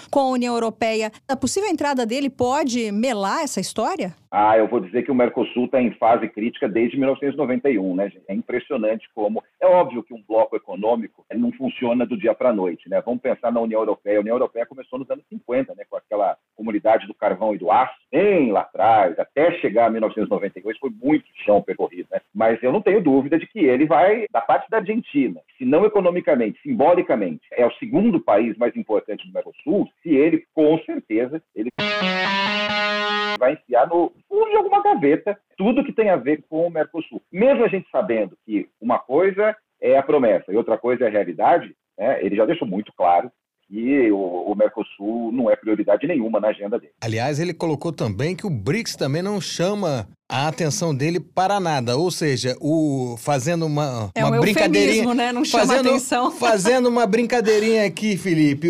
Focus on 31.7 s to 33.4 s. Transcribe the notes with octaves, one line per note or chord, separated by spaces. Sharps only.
G#3
F#3
G3
G#3
G#3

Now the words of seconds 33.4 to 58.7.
vai enfiar no fundo de alguma gaveta tudo que tem a ver com o Mercosul. Mesmo a gente sabendo que uma coisa é a promessa e outra coisa é a realidade, né, ele já deixou muito claro que o, o, Mercosul não é prioridade nenhuma na agenda dele. Aliás, ele colocou também que o BRICS também não chama a atenção dele para nada, ou seja, o fazendo uma, é uma um brincadeirinha, né? Não chama fazendo, atenção. fazendo uma brincadeirinha aqui, Felipe.